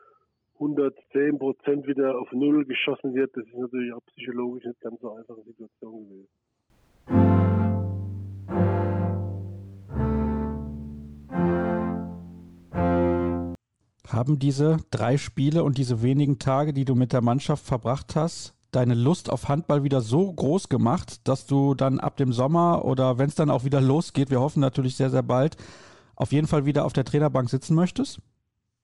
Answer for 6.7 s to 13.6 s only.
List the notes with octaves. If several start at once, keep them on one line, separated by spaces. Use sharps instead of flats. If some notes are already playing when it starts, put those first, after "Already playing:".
G2 F3 A3 C4
G2 F3 A3
D2 C3 A3
F2 F3 A3 C4
F2 F3 C4